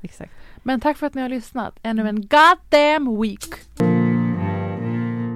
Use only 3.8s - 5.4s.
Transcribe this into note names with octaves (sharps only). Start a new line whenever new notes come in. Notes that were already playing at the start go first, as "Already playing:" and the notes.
Already playing: A#2 D3 F3 A#3
G2
A#2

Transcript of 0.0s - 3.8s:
Exakt. Men tack för att ni har lyssnat. Ännu en goddamn week.